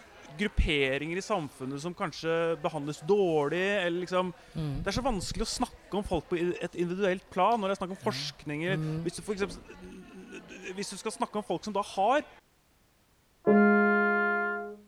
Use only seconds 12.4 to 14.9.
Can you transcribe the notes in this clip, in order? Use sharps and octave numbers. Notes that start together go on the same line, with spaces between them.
G#3 F4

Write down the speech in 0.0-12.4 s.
grupperinger i samfunnet som kanskje behandles dårlig, eller liksom Mm. Det er så vanskelig å snakke om folk på et individuelt plan når det er snakk om forskninger. Mm. Hvis, du for eksempel, hvis du skal snakke om folk som da har